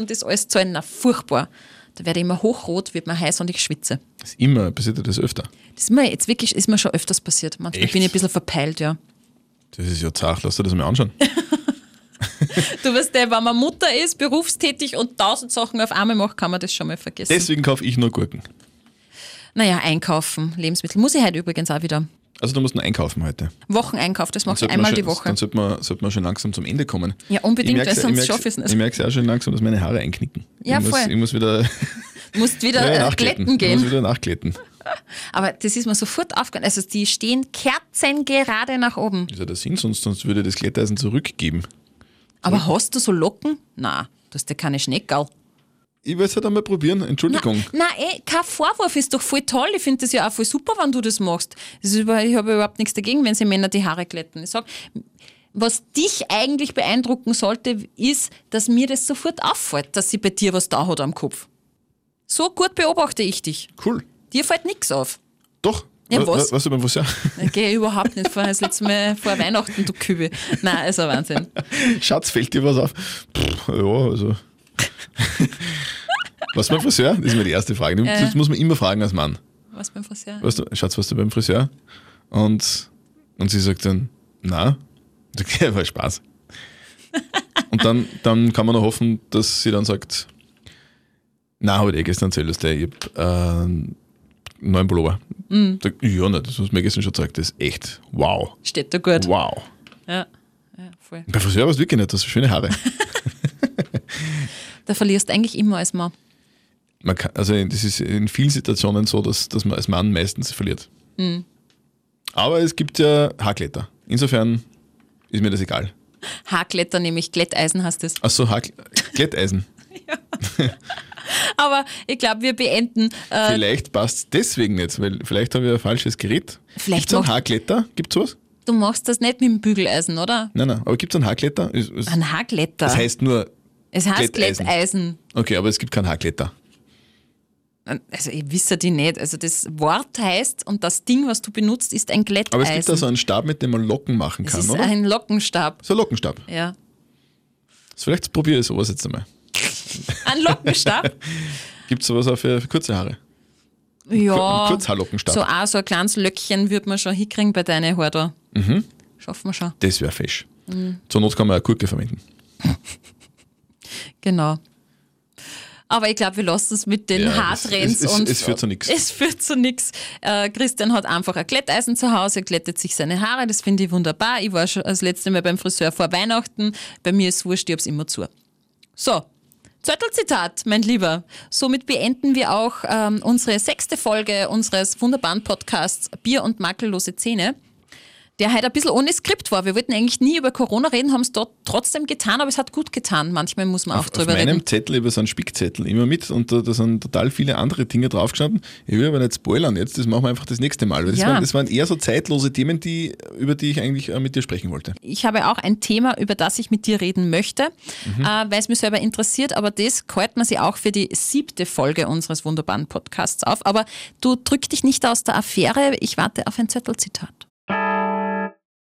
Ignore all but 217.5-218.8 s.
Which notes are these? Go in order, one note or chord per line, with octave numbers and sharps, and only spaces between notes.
G3 E4 G#4 A4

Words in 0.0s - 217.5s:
und das alles zahlen. Na, furchtbar. Da werde ich immer hochrot, wird mir heiß und ich schwitze. Das ist immer, passiert dir das öfter. Das ist mir jetzt wirklich, ist mir schon öfters passiert. Manchmal Echt? bin ich ein bisschen verpeilt, ja. Das ist ja zart, lass dir das mal anschauen. Du weißt, der, wenn man Mutter ist, berufstätig und tausend Sachen auf einmal macht, kann man das schon mal vergessen. Deswegen kaufe ich nur Gurken. naja, einkaufen, Lebensmittel. Muss ich heute übrigens auch wieder. Also du musst nur einkaufen heute. Wocheneinkauf, das mache ich Sollte man einmal schon, die Woche. Dann sollte man, sollte man schon langsam zum Ende kommen. Ja, unbedingt, Ich weil sonst ich schaffe ich's nicht. Ich merke es ja auch schon langsam, dass meine Haare einknicken. Ja, ich muss, voll. Ich muss wieder, Du musst wieder ja, äh, glätten Ich muss gehen. wieder nachglätten. Aber das ist mir sofort aufgefallen. Also die stehen kerzengerade nach oben. Das ist ja der Sinn, sonst, sonst würde ich das Glätteisen zurückgeben. Aber hast du so Locken? Na, du hast ja keine Schneckerl. Ich will es halt einmal probieren, Entschuldigung. Na, eh, kein Vorwurf, ist doch voll toll. Ich finde das ja auch voll super, wenn du das machst. Das ist über, ich habe überhaupt nichts dagegen, wenn sie Männer die Haare glätten. Ich sag, was dich eigentlich beeindrucken sollte, ist, dass mir das sofort auffällt, dass sie bei dir was da hat am Kopf. So gut beobachte ich dich. Cool. Dir fällt nichts auf. Doch. Ja, Wa- was? wa- Weißt du beim Friseur? Ich gehe überhaupt nicht vor, das letzte Mal vor Weihnachten, du Kübe. Nein, also Wahnsinn. Schatz, fällt dir was auf? Pff, ja, also. was beim Friseur? Das ist mir die erste Frage. Äh. Das muss man immer fragen als Mann. Was beim Friseur? Weißt du, Schatz, warst du beim Friseur? Und, und sie sagt dann, na. Ja, war Spaß. und dann, dann kann man noch hoffen, dass sie dann sagt, na, habe ich eh gestern erzählt, dass der, ich hab, äh, einen neuen Pullover. Mhm. Sag, ja, nicht, das hast du mir gestern schon gesagt, das ist echt wow. Steht da gut. Wow. Ja, ja, voll. Bei Friseur war es wirklich nicht, das hast schöne Haare. Da verlierst du eigentlich immer als Mann. Man kann, also das ist in vielen Situationen so, dass, dass man als Mann meistens verliert. Mhm. Aber es gibt ja Haarkletter. Insofern ist mir das egal. Haarkletter, nämlich Glätteisen heißt es. Achso, Glätteisen. Aber ich glaube, wir beenden. Äh, Vielleicht passt es deswegen nicht, weil vielleicht habe ich ein falsches Gerät. Vielleicht Gibt es einen Haarkletter? Gibt es sowas? du machst das nicht mit dem Bügeleisen, oder? Nein, nein. Aber gibt es einen Haarkletter? Ein Haarkletter. das heißt nur, es heißt Glätteisen. Glätteisen. okay, aber es gibt keinen Haarkletter. Also ich wisse die nicht. Also das Wort heißt und das Ding, was du benutzt, ist ein Glätteisen. Aber es gibt da so einen Stab, mit dem man Locken machen es kann, ist oder? ein Lockenstab. so ein Lockenstab. Ja. So, vielleicht probiere ich sowas jetzt einmal. Ein Lockenstab? Gibt es sowas auch für, für kurze Haare? ja. Kurzhaarlockenstab. So auch so ein kleines Löckchen wird man schon hinkriegen bei deinen Haaren da. Mhm. Schaffen wir schon. Das wäre fesch. Mhm. Zur Not kann man auch Gurke verwenden. Genau. Aber ich glaube, wir lassen es mit den Ja, Haartrends es- es- und es führt zu nix. Es führt zu nichts. Äh, Christian hat einfach ein Glätteisen zu Hause, glättet sich seine Haare, das finde ich wunderbar. Ich war schon das letzte Mal beim Friseur vor Weihnachten. Bei mir ist es wurscht, ich hab's immer zu. So, Zöttelzitat, mein Lieber. Somit beenden wir auch ähm, unsere sechste Folge unseres wunderbaren Podcasts Bier und makellose Zähne. Der halt ein bisschen ohne Skript war. Wir wollten eigentlich nie über Corona reden, haben es dort trotzdem getan, aber es hat gut getan. Manchmal muss man auch Auf drüber meinem reden. Zettel über so einen Spickzettel immer mit und da, da sind total viele andere Dinge draufgestanden. Ich will aber nicht spoilern jetzt, das machen wir einfach das nächste Mal. Weil das, Ja. waren, das waren eher so zeitlose Themen, die, über die ich eigentlich äh, mit dir sprechen wollte. Ich habe auch ein Thema, über das ich mit dir reden möchte, Mhm. äh, weil es mich selber interessiert, aber das kalt man sich auch für die siebte Folge unseres wunderbaren Podcasts auf. Aber du drück dich nicht aus der Affäre, ich warte auf ein Zettelzitat.